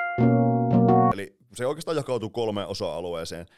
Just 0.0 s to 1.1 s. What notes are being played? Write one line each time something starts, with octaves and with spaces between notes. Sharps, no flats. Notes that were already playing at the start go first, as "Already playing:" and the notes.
Already playing: F5
B2 A#3 C#4
B2 F#3 A#3
F#4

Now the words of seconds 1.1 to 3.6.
Eli se oikeastaan jakautuu kolmeen osa-alueeseen.